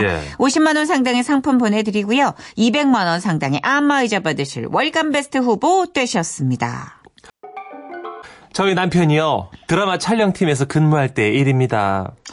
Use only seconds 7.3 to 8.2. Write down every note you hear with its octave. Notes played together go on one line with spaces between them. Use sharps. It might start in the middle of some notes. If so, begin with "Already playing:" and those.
G#4 F#5
G5 D6 C#7 D7
C#4 D4 B4 D5
F4 F5 F#6
A4 G5 C6 C#6 D#6 E6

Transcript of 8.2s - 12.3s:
저희 남편이요. 드라마 촬영팀에서 근무할 때 일입니다.